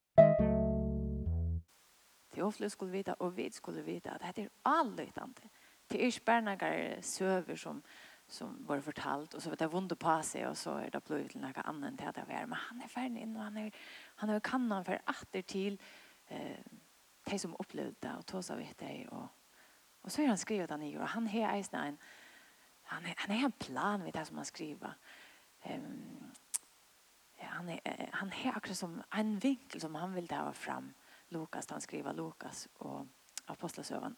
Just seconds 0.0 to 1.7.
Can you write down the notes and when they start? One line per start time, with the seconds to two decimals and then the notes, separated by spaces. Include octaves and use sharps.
0.18 D#3 G#3 D#5 E5
0.38 C#2 F#3 A3
1.26 E2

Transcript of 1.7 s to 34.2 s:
Teofilos skulle vita och vi skulle vita att det är allöjtande. Det är spärnagar söver som som var fortalt och så vet jag vond på sig och så är det blivit till några annan till det var men han är färdig in och han är han har kannan för åter till eh de som upplevde och tog sig vet det. och och så är han skrivit han i och han har en han är, han är en plan vid det som han skriver. Ehm um, han, är, han har akkurat som en vinkel som han vill ta fram Lukas, han skriver Lukas och apostlasövan